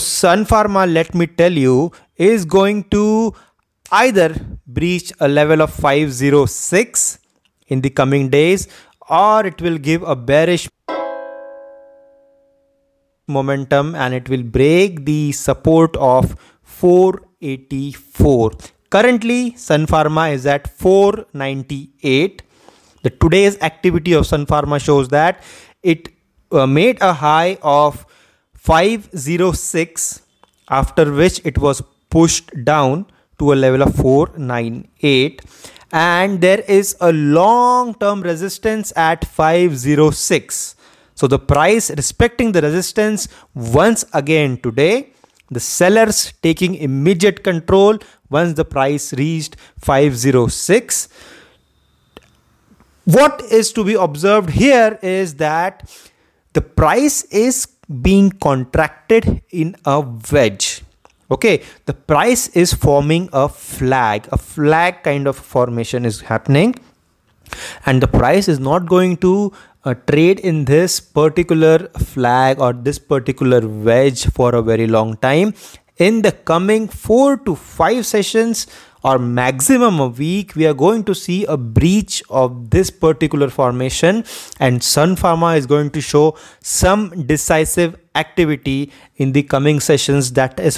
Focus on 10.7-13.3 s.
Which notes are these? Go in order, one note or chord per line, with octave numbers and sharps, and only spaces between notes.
C#4 E4 C5